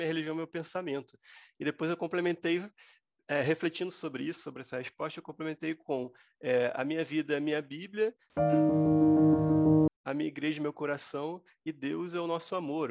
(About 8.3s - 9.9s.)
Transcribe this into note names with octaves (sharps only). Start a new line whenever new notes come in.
D#3 D5 F5
D#4
D#3
D#3
D#4
D#3
D#3
D#4
D#3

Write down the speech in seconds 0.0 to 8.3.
minha religião é o meu pensamento. E depois eu complementei, é, refletindo sobre isso, sobre essa resposta, eu complementei com é, a minha vida é a minha Bíblia,